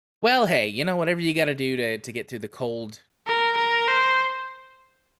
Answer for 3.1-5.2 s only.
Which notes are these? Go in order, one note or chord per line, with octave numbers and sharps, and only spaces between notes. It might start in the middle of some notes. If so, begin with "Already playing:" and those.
A#4
A#4
C5